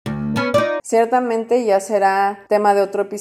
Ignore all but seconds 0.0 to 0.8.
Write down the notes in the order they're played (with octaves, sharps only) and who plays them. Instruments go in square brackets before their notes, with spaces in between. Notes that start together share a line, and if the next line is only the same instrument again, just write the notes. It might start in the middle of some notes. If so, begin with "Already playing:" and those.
[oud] D2
B3 C#4
D#4 F4 D5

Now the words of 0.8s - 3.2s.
Ciertamente ya será tema de otro episodio